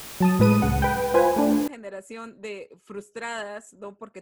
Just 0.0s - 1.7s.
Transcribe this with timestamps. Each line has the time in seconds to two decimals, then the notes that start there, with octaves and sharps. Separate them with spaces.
0.20 F#3 A5 D#6
0.39 A2 G#3 B4 D#6 D#7
0.62 C#2 C#3 F#5
0.82 B4 G5
1.14 F4 B4 C5 G#5
1.36 A3 D4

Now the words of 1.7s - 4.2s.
generación de frustradas, ¿no? Porque